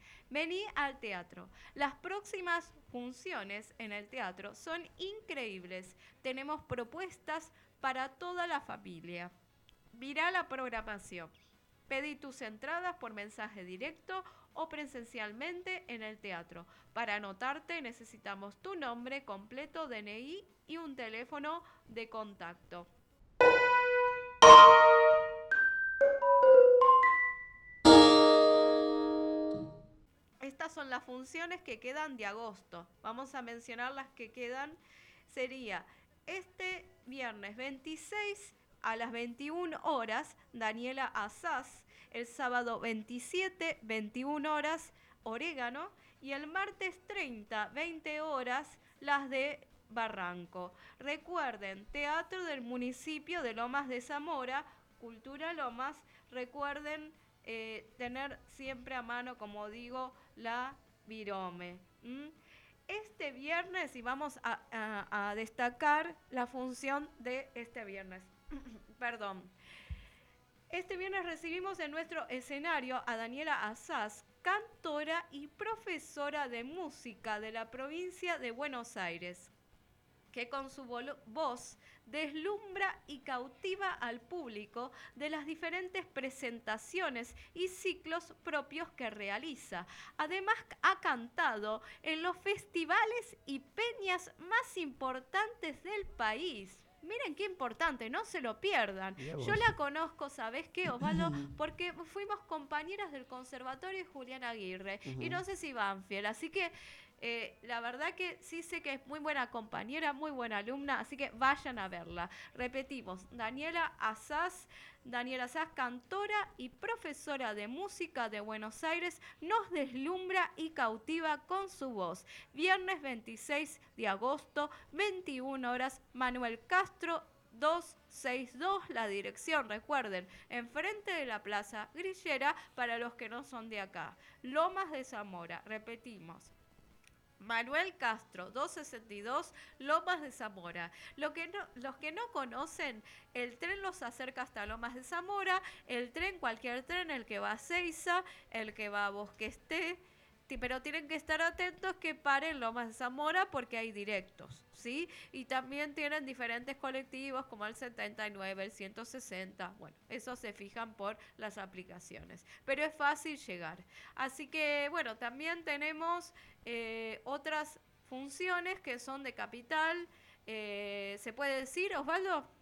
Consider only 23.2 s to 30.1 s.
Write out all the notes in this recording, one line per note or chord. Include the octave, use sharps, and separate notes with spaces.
B4
A#4 D#5 C6 C#6
G6
C#5
B5
C5
B4
C6
B6
A#3 D#4 G#4 A#4 C#5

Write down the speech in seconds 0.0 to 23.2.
Vení al teatro. Las próximas funciones en el teatro son increíbles. Tenemos propuestas para toda la familia. Mirá la programación. Pedí tus entradas por mensaje directo o presencialmente en el teatro. Para anotarte necesitamos tu nombre completo, DNI y un teléfono de contacto.